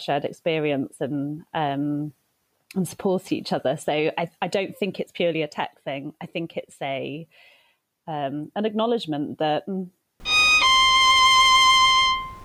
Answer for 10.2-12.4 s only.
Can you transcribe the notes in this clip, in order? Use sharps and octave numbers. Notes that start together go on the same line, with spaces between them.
D#6
C6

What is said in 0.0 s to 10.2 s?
shared experience and, um, and support each other. So I, I don't think it's purely a tech thing. I think it's a, um, an acknowledgement that